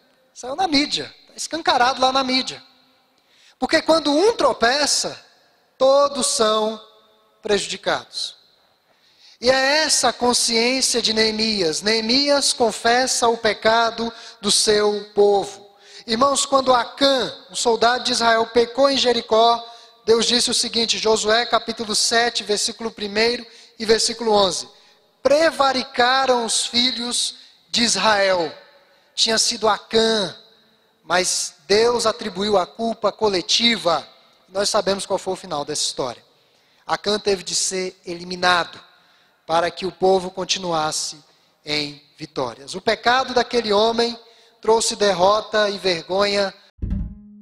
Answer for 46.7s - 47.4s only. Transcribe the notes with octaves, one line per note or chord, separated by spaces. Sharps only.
G#3
G3
G#3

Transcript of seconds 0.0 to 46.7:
Saiu na mídia, está escancarado lá na mídia. Porque quando um tropeça, todos são prejudicados. E é essa a consciência de Neemias. Neemias confessa o pecado do seu povo. Irmãos, quando Acã, um soldado de Israel, pecou em Jericó, Deus disse o seguinte, Josué capítulo 7, versículo 1 e versículo 11. Prevaricaram os filhos de Israel. Tinha sido Acã, mas Deus atribuiu a culpa coletiva. Nós sabemos qual foi o final dessa história. Acã teve de ser eliminado para que o povo continuasse em vitórias. O pecado daquele homem trouxe derrota e vergonha